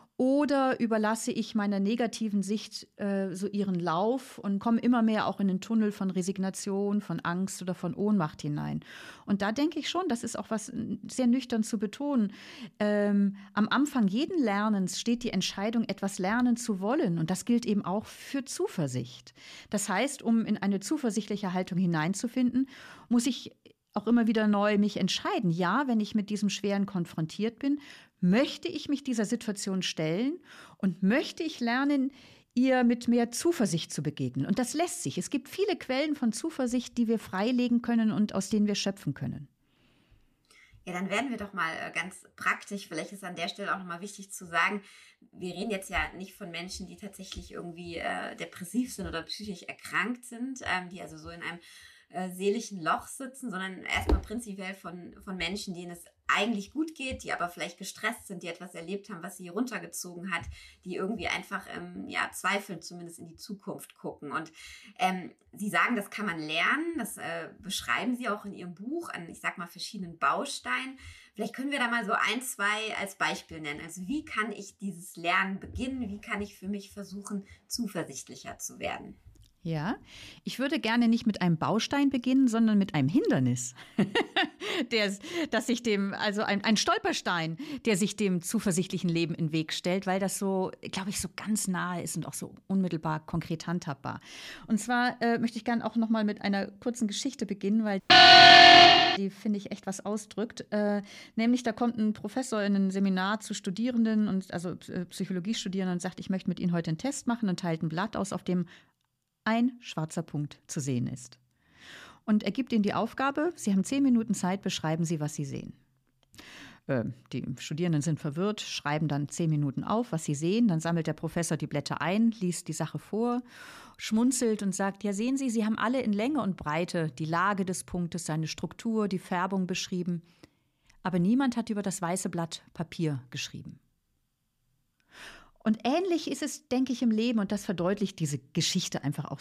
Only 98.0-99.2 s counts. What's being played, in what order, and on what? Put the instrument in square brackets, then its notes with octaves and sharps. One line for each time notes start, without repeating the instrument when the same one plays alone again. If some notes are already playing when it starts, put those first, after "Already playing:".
[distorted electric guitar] F4 F#5